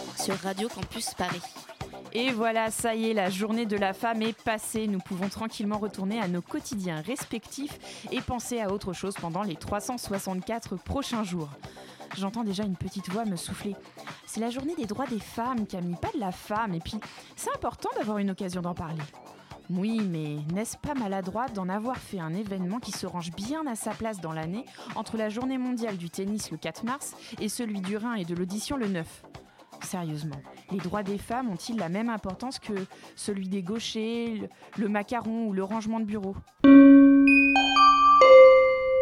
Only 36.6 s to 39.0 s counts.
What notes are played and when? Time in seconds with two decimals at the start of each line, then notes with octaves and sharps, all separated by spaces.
36.64 C#4
37.27 D#7
37.56 G5
37.76 D6
38.21 C5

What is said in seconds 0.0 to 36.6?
sur Radio Campus Paris. Et voilà, ça y est, la journée de la femme est passée. Nous pouvons tranquillement retourner à nos quotidiens respectifs et penser à autre chose pendant les 364 prochains jours. J'entends déjà une petite voix me souffler. C'est la journée des droits des femmes, Camille, pas de la femme. Et puis, c'est important d'avoir une occasion d'en parler. Oui, mais n'est-ce pas maladroit d'en avoir fait un événement qui se range bien à sa place dans l'année entre la journée mondiale du tennis le 4 mars et celui du Rhin et de l'audition le 9 Sérieusement, les droits des femmes ont-ils la même importance que celui des gauchers, le, macaron ou le rangement de bureau